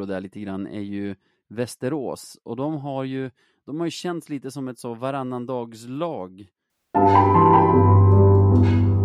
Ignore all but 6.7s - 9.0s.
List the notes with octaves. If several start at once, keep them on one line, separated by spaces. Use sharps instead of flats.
G2 F5 A5
G5 B5
E3 A5 C6
G5 B5
G1
G3
E2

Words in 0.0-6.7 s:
där lite grann är ju Västerås och de har ju, de har ju känts lite som ett så varannandagslag